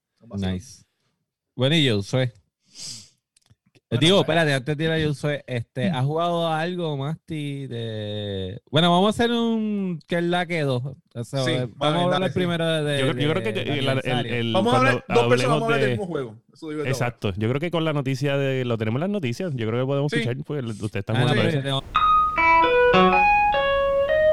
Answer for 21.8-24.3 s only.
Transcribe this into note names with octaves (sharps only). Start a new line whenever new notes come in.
D#6
E4
B4
F#3
G#5
C#5
D#5